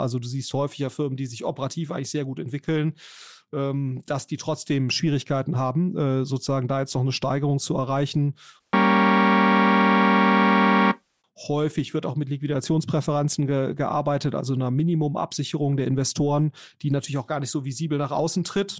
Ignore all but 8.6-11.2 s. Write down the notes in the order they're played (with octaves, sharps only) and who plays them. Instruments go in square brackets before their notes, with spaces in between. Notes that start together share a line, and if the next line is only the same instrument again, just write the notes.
[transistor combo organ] G3 A#3 C#4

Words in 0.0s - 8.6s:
Also du siehst häufiger Firmen, die sich operativ eigentlich sehr gut entwickeln, ähm, dass die trotzdem Schwierigkeiten haben, äh, sozusagen da jetzt noch eine Steigerung zu erreichen.